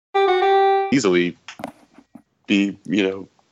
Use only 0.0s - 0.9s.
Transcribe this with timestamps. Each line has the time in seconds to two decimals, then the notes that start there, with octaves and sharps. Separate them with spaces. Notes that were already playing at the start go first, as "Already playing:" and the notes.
0.15 G4
0.28 F#4
0.42 G4